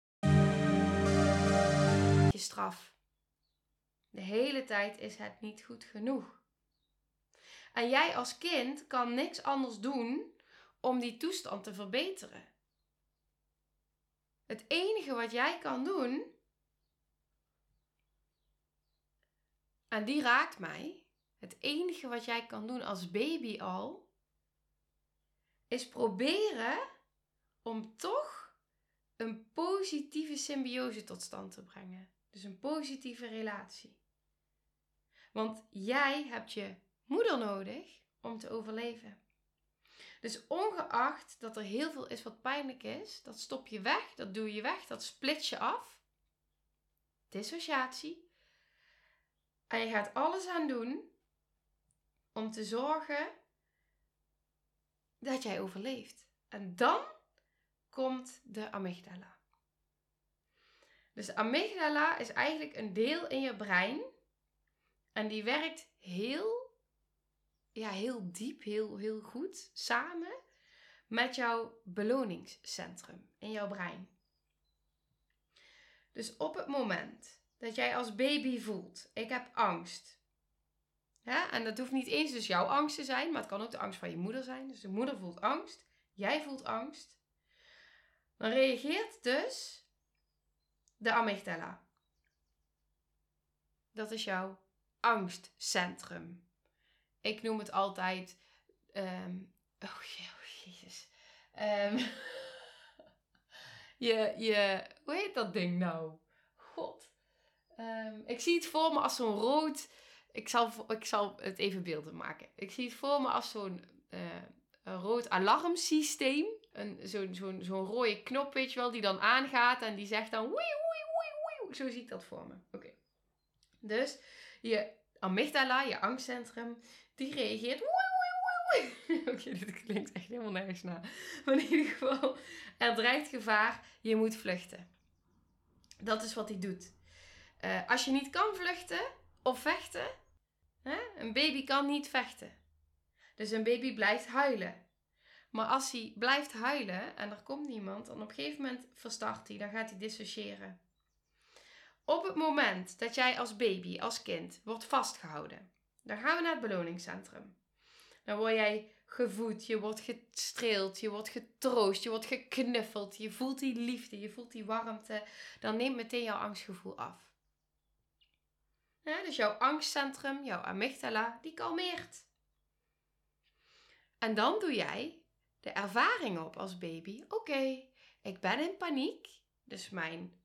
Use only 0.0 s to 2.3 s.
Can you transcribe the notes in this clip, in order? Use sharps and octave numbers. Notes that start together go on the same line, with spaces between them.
F2 D3 G3 D#5 G5
D5 F5
D#5 G5
G2 D3 G3 F5 A5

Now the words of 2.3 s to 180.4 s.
je straf. De hele tijd is het niet goed genoeg. En jij als kind kan niks anders doen om die toestand te verbeteren. Het enige wat jij kan doen, en die raakt mij, het enige wat jij kan doen als baby al, is proberen om toch een positieve symbiose tot stand te brengen. Dus een positieve relatie. Want jij hebt je moeder nodig om te overleven. Dus ongeacht dat er heel veel is wat pijnlijk is, dat stop je weg, dat doe je weg, dat split je af. Dissociatie. En je gaat alles aan doen om te zorgen dat jij overleeft. En dan komt de amygdala. Dus de amygdala is eigenlijk een deel in je brein. En die werkt heel, ja, heel diep, heel, heel goed samen met jouw beloningscentrum in jouw brein. Dus op het moment dat jij als baby voelt, ik heb angst. Ja, en dat hoeft niet eens dus jouw angst te zijn, maar het kan ook de angst van je moeder zijn. Dus de moeder voelt angst, jij voelt angst. Dan reageert dus de amygdala. Dat is jouw angstcentrum. Ik noem het altijd. Um, oh, jezus. Um, je, je, hoe heet dat ding nou? God. Um, ik zie het voor me als zo'n rood. Ik zal, ik zal het even beelden maken. Ik zie het voor me als zo'n uh, rood alarmsysteem. Zo'n zo'n zo'n rode knop, weet je wel, die dan aangaat en die zegt dan wee, wee, wee. Zo zie ik dat voor me. Oké. Dus je amygdala, je angstcentrum, die reageert Oké, dit klinkt echt helemaal nergens na. Maar in ieder geval, er dreigt gevaar, je moet vluchten. Dat is wat hij doet. Uh, als je niet kan vluchten of vechten, hè? een baby kan niet vechten. Dus een baby blijft huilen. Maar als hij blijft huilen en er komt niemand, dan op een gegeven moment verstart hij, dan gaat hij dissociëren. Op het moment dat jij als baby, als kind, wordt vastgehouden, dan gaan we naar het beloningscentrum. Dan word jij gevoed, je wordt gestreeld, je wordt getroost, je wordt geknuffeld, je voelt die liefde, je voelt die warmte. Dan neemt meteen jouw angstgevoel af. Dus jouw angstcentrum, jouw amygdala, die kalmeert. En dan doe jij de ervaring op als baby. Oké, ik ben in paniek. Dus mijn